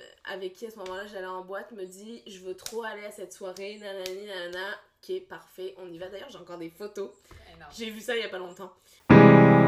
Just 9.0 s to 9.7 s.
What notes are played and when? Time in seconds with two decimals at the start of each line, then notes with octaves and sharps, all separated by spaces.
9.10 C3 E3 G3 G#3